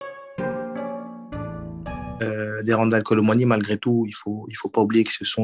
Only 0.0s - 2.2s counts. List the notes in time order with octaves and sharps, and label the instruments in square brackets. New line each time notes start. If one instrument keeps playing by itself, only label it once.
[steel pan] C#5
[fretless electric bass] F3 A#3 D4 [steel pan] G4 A#4 C5
[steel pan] C#4 D5
[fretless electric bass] A1 E2 A2 [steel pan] D4 D5
[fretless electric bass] D1 B1 B3 [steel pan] D5 G#5